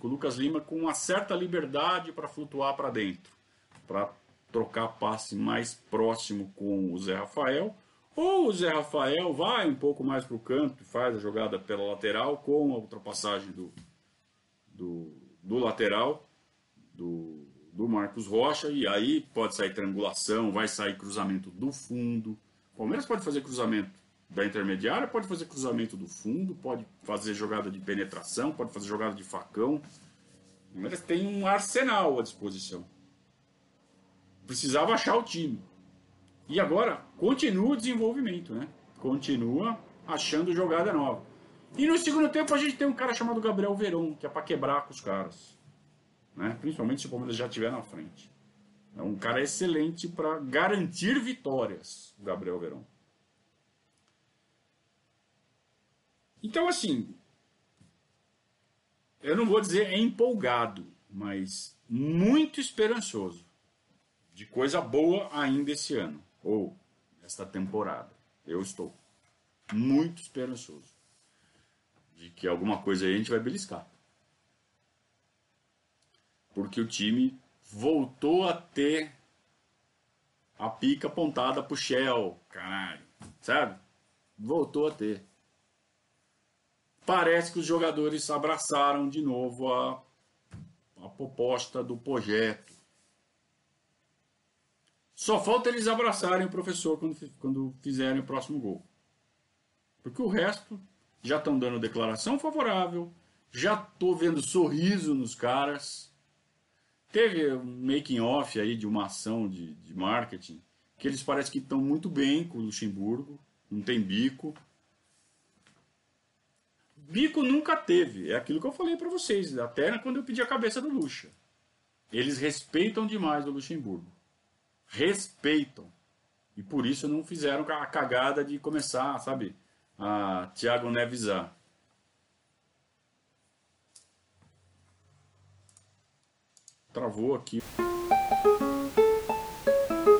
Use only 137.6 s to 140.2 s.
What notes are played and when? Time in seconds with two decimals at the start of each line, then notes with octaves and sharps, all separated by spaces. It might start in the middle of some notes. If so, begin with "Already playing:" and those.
137.79 F4
138.11 G5
138.31 G5
138.44 G#4
138.60 C#4
138.97 A4
139.29 A5
139.67 C#5
139.90 E4
140.06 G#4